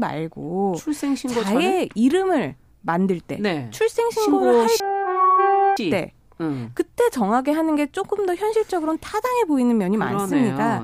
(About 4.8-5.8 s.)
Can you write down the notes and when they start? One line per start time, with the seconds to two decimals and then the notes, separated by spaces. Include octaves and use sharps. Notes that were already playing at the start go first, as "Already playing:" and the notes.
Already playing: G4
5.05 F#4
5.37 G4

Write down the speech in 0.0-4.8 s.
말고 출생신고 자의 이름 이름을 만들 때, 네. 출생 신고를 할